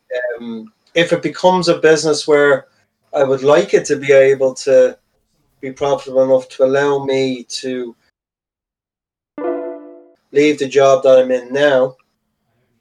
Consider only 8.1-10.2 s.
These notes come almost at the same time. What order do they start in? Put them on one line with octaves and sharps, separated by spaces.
D4 B4 F4 E5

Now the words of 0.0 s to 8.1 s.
Um, if it becomes a business where I would like it to be able to be profitable enough to allow me to